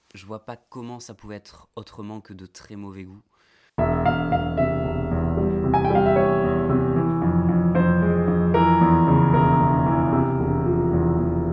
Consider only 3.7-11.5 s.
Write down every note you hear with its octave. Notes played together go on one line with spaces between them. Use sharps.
E1 E5
E1 F5
E1 F5
C3 E5
E1
E2
G3
C3
G#5
G5
G3 F5
E5
E2 C#5
E2
C3
E3
F2
F2
F2 C5
G#3
F2
E3 A#4
E2
C#3
E1 A#4
E1
E3
C3
E1
F3
E2
E2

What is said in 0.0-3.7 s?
je vois pas comment ça pouvait être autrement que de très mauvais goût.